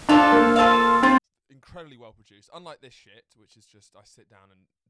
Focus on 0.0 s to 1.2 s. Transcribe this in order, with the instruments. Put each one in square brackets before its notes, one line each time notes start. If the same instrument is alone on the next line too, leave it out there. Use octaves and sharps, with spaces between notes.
[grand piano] D4 [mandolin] F4 A4 C5 F5
[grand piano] A#3
[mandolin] F4 A4 C5 F5
[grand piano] C4 [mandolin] F4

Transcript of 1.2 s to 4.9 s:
incredibly well produced. Unlike this shit, which is just I sit down and